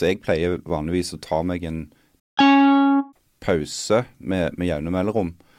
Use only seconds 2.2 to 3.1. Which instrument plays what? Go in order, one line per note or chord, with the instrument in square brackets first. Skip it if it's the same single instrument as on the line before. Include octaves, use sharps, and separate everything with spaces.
[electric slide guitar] C#4 G#5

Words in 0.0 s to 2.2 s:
Jeg pleier vanligvis å ta meg en